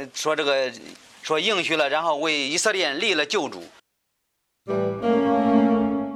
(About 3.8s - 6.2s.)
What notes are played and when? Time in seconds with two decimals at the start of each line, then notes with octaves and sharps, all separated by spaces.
4.68 A2 E3 G3
5.02 A3 A#3 C#4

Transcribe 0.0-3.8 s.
说这个说应许了，然后为以色列立了救主，